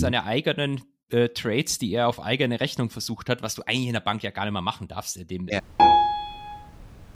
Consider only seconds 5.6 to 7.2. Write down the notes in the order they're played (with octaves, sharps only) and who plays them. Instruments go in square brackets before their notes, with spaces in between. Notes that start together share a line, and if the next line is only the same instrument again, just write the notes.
[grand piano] G#5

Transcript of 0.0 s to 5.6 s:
seine eigenen äh, Trades, die er auf eigene Rechnung versucht hat, was du eigentlich in der Bank ja gar nicht mehr machen darfst, in, dem, ja.